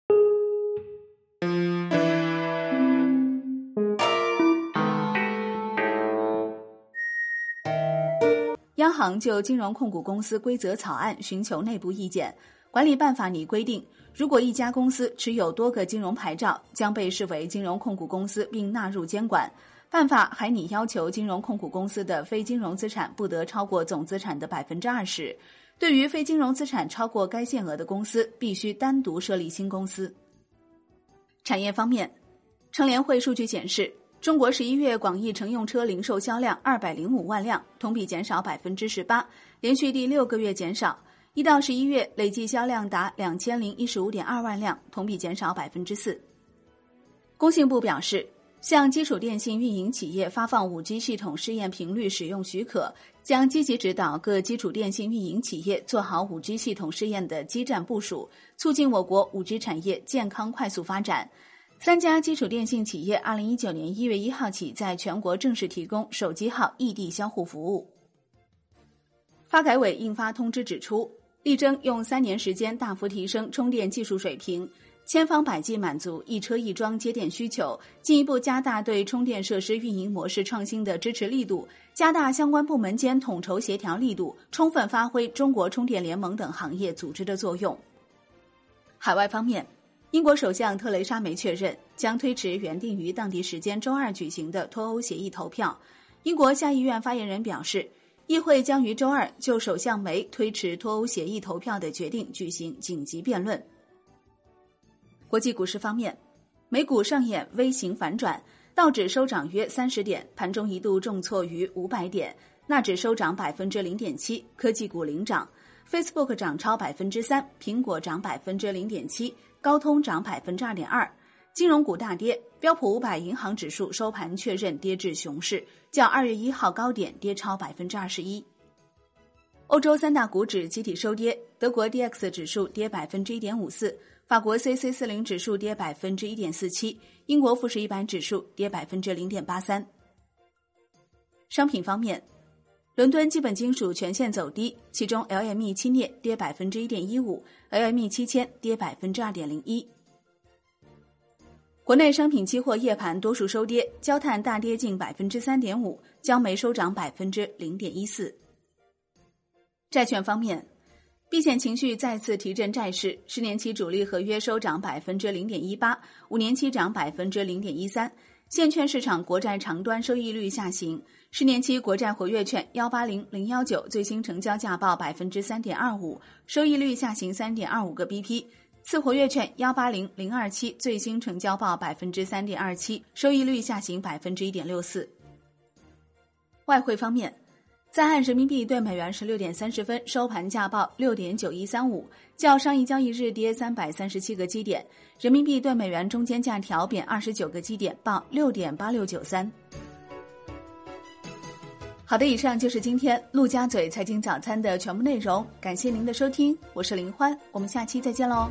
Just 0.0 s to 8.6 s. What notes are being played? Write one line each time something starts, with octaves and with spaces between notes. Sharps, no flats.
G#4
F3
E3 D4 E4
C4
G#3
F4 A#4 E5 D6
E4
D#3 G#3 A3 B3 A4
F#4 G4 B4
A2 D#4 G4 G#4
A#6
D#3 E5
D4 A#4